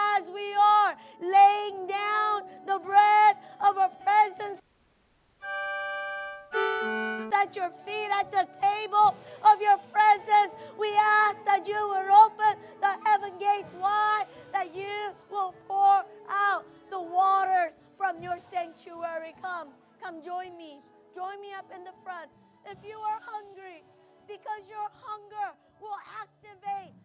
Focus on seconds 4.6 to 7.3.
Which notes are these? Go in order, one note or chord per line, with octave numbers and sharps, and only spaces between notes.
D5 G5
G4 A4 F#5
A3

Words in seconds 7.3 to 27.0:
at your feet, at the table of your presence. We ask that you will open the heaven gates wide, that you will pour out the waters from your sanctuary. Come, come join me. Join me up in the front. If you are hungry, because your hunger will activate,